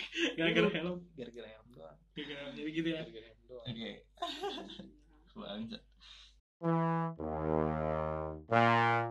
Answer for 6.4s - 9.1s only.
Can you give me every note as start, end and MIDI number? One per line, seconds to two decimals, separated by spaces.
6.63 7.08 52
7.19 8.40 39
8.51 9.07 46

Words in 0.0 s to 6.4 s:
gara-gara helm. gara-gara helm doang. Gara-gara jadi gitu ya. Gara-gara helm doang. Oke. Bangsa.